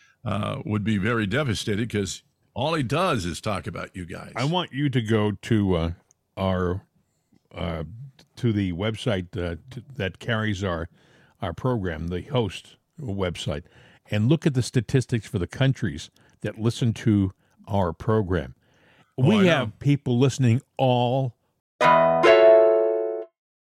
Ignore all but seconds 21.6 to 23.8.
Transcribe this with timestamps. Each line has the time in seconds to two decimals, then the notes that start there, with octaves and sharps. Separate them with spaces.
21.81 E2 G#2 B3 D#5
22.23 F4 F#4 A4 C5 C#5 E5